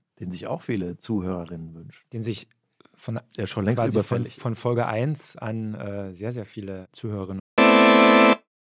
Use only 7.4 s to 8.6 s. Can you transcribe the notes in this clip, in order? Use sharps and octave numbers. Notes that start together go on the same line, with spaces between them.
A3 B3 C4 E4 D5